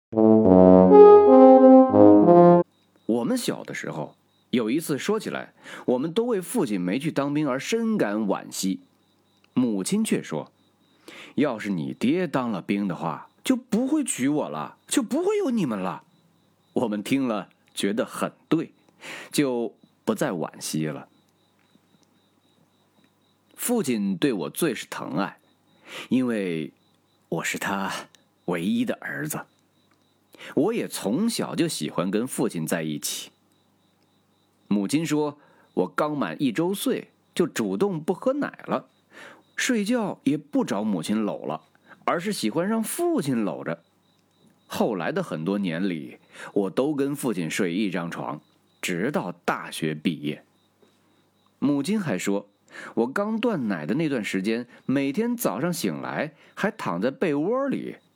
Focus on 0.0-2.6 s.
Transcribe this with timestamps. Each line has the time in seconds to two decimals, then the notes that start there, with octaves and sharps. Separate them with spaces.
0.13 A2
0.45 F#2
0.91 G#4
1.28 C4
1.60 C4
1.91 G#2
2.23 F3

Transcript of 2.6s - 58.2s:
我们小的时候，有一次说起来，我们都为父亲没去当兵而深感惋惜。母亲却说：“要是你爹当了兵的话，就不会娶我了，就不会有你们了。”我们听了觉得很对，就不再惋惜了。父亲对我最是疼爱，因为我是他唯一的儿子。我也从小就喜欢跟父亲在一起。母亲说，我刚满一周岁就主动不喝奶了，睡觉也不找母亲搂了，而是喜欢让父亲搂着。后来的很多年里，我都跟父亲睡一张床，直到大学毕业。母亲还说，我刚断奶的那段时间，每天早上醒来还躺在被窝里，